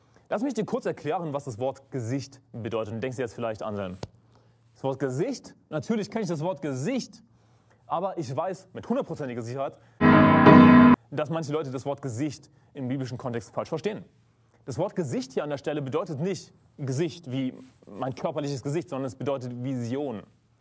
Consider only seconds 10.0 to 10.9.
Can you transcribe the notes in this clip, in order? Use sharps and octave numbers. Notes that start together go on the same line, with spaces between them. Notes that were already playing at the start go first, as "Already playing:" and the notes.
Already playing: G#1 F#2 D#3 G#3 B3
G#1
F#2 D#3 G#3 B3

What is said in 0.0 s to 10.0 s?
Lass mich dir kurz erklären, was das Wort Gesicht bedeutet. Und denkst du jetzt vielleicht an das Wort Gesicht? Natürlich kenne ich das Wort Gesicht, aber ich weiß mit hundertprozentiger Sicherheit,